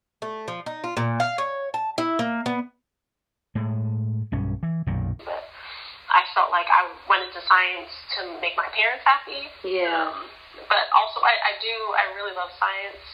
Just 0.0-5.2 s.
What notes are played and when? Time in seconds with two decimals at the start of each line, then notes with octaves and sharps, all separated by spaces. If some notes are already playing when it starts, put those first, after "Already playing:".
0.22 A3
0.48 F3
0.66 D#4
0.84 F4
0.97 A#2
1.20 F5
1.38 C#5
1.74 A5
1.98 E4
2.19 A#3
2.46 B3
3.55 A2 G#3
4.32 B1 G2 C#4
4.63 E3
4.86 B1 F#2 A#2 D#3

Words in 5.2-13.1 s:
But I felt like I went into science to make my parents happy. Yeah. Um, but also, I, I do, I really love science,